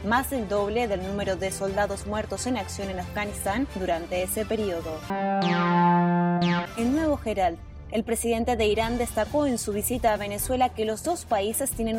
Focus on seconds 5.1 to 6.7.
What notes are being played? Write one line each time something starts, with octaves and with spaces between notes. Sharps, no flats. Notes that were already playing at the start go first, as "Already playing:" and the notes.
Already playing: G3
F3
F3